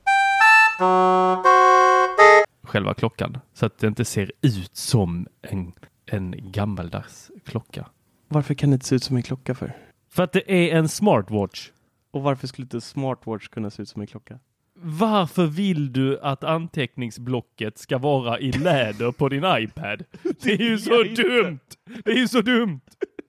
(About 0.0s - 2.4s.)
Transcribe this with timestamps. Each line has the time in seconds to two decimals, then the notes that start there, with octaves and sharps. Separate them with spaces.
0.07 G5
0.40 A5 E6
0.80 F#3
1.44 F#4 C5
2.18 G#4 A4 D#5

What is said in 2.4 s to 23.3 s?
själva klockan. Så att det inte ser ut som en, en gammaldags klocka. Varför kan det inte se ut som en klocka för? För att det är en smartwatch. Och varför skulle inte smartwatch kunna se ut som en klocka? Varför vill du att anteckningsblocket ska vara i läder på din iPad? Det är ju så dumt! Det är ju så dumt!